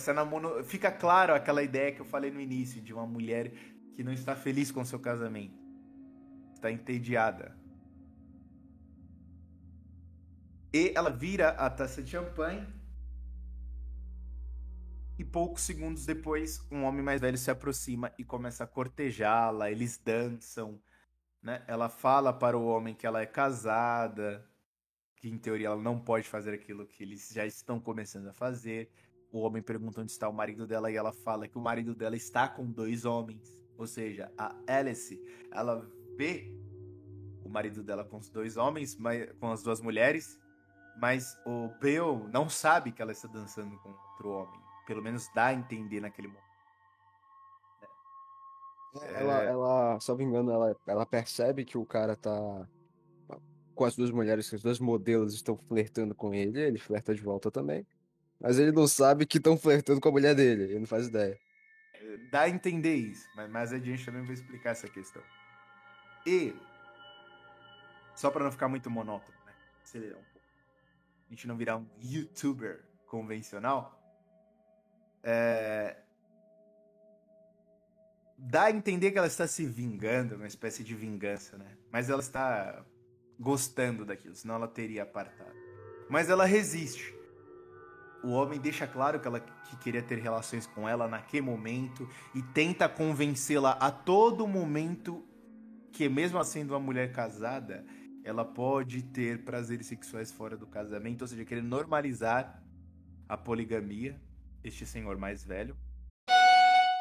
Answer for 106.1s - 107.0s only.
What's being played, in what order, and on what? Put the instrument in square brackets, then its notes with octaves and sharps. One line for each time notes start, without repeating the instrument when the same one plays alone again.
[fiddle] F#5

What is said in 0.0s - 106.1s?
está na mono... Fica claro aquela ideia que eu falei no início de uma mulher que não está feliz com seu casamento. Está entediada. E ela vira a taça de champanhe. E poucos segundos depois, um homem mais velho se aproxima e começa a cortejá-la. Eles dançam. Né? Ela fala para o homem que ela é casada, que em teoria ela não pode fazer aquilo que eles já estão começando a fazer o homem pergunta onde está o marido dela e ela fala que o marido dela está com dois homens. Ou seja, a Alice, ela vê o marido dela com os dois homens, com as duas mulheres, mas o Bill não sabe que ela está dançando com outro homem. Pelo menos dá a entender naquele momento. É... Ela, ela, só me engano, ela, ela percebe que o cara tá com as duas mulheres, que as duas modelos estão flertando com ele, ele flerta de volta também. Mas ele não sabe que estão flertando com a mulher dele, ele não faz ideia. Dá a entender isso, mas mais adiante também vou explicar essa questão. E, só para não ficar muito monótono, né? Acelerar um pouco. A gente não virar um youtuber convencional. É... Dá a entender que ela está se vingando, uma espécie de vingança, né? Mas ela está gostando daquilo, senão ela teria apartado. Mas ela resiste o homem deixa claro que ela que queria ter relações com ela naquele momento e tenta convencê-la a todo momento que mesmo sendo uma mulher casada, ela pode ter prazeres sexuais fora do casamento, ou seja, querer normalizar a poligamia, este senhor mais velho.